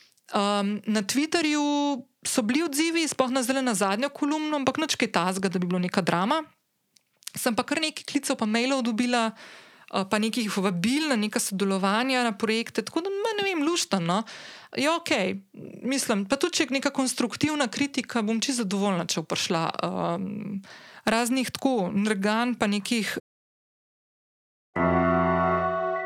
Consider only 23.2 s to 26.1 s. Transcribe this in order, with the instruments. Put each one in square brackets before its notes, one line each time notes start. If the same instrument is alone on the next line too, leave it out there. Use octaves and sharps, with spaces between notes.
[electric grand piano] F2 [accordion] F#4 [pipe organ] E5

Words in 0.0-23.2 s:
Um, na Twitterju so bili odzivi, na zelo na zadnjo kolumno, ampak noč kaj tazga, da bi bilo neka drama. Sem pa kar nekaj klicev, pa mailov dobila, uh, pa nekih vabil na neka sodelovanja, na projekte, tako da ne vem, luštano. Ja, ok, mislim, pa tudi če je neka konstruktivna kritika, bom čisto zadovoljna, če bo prišla. Um, raznih tako, nergan, pa nekih.